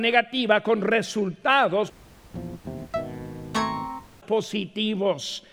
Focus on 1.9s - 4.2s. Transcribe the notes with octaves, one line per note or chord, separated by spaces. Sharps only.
A#1 E2 F3
E1 D#2 C3
G#1 B2 D#3 E5
A3 C4 A#5 C#6 G#6